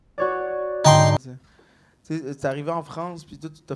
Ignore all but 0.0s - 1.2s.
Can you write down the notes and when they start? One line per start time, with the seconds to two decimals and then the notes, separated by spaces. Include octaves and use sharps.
0.18 F#4 C#5 D5
0.85 G#2 D3 D#4 G5 C6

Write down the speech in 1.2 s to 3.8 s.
Tu sais. T'es arrivé en France, puis toi, tu as